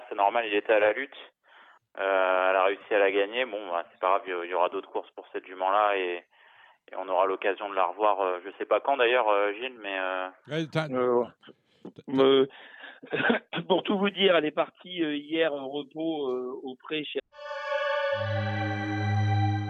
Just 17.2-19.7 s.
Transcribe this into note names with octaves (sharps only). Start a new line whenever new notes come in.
C#5 D5 A5 F#6 G#6
G#2 G5 B6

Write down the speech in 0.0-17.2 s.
C'est normal, il était à la lutte. Euh, elle a réussi à la gagner. Bon, bah, c'est pas grave. Il y aura d'autres courses pour cette jument-là et, et on aura l'occasion de la revoir. euh, je sais pas quand d'ailleurs, euh, Gilles, mais euh, Ouais, Euh, pour tout vous dire, elle est partie euh, hier au repos euh, au pré chez